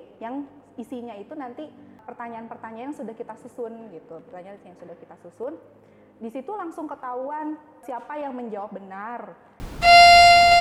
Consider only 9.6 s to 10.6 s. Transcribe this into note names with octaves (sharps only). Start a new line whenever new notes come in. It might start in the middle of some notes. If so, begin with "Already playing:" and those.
F5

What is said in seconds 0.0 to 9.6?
yang isinya itu nanti pertanyaan-pertanyaan yang sudah kita susun gitu, pertanyaan yang sudah kita susun. Di situ langsung ketahuan siapa yang menjawab benar,